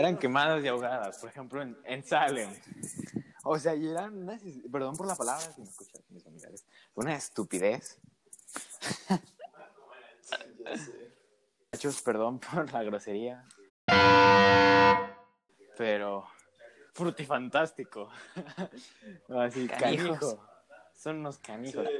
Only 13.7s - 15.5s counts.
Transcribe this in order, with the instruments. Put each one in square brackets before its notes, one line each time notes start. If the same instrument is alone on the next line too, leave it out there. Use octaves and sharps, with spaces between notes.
[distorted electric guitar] B4 F5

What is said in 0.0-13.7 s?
Eran ¿no? quemadas y ahogadas, por ejemplo, en, en Salem. O sea, y eran unas, perdón por la palabra, si me escuchan mis familiares, una estupidez. Muchachos, perdón por la grosería,